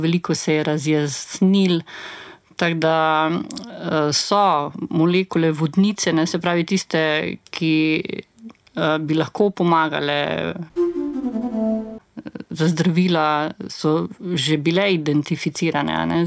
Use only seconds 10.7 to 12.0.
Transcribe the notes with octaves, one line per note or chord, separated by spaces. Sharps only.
F4
D4
C4
B3
A3
B3
A3